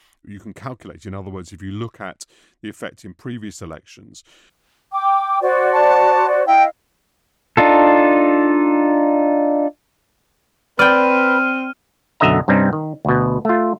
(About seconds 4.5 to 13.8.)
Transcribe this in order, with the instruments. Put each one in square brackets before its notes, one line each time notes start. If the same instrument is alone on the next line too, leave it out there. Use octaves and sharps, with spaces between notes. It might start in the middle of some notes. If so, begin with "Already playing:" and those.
[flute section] G5 D6
F#4 C5 D5
[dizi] A5
[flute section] E4 D#5 F5 [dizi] G5
[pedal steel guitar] D4 D#4 F4 A4
[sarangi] C4 [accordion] B4 [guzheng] D5 G5 [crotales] F6 D#7
[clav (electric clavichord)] B1 F#2 D3 D#5 E5 A#5
G2 C3 G3 C4 C#4 D#4
D#3
D2 B2
A3 F4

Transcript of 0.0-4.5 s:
you can calculate. In other words, if you look at the effect in previous elections,